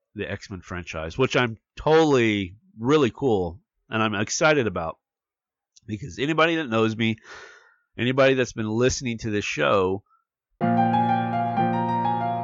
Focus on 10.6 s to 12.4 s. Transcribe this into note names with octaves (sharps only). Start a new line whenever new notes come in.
A#2 F3 F5
G5
G#5
G5
F5
A#2 F3 G5
A#5
A#5
G#5
F5